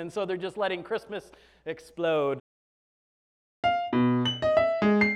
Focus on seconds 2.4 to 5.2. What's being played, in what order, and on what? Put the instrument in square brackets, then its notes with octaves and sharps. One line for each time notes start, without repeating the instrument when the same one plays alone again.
[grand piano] F5
B2
F#7
D#5
E5
G#3
C7